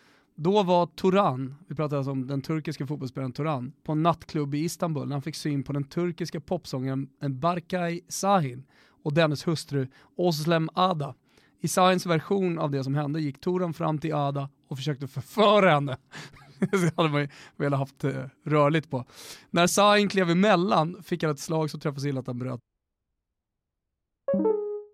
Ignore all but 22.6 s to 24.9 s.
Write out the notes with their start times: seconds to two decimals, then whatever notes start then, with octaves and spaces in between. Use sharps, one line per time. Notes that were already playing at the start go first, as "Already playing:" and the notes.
24.28 C#5
24.34 G3
24.39 D#4
24.45 A4
24.50 G#4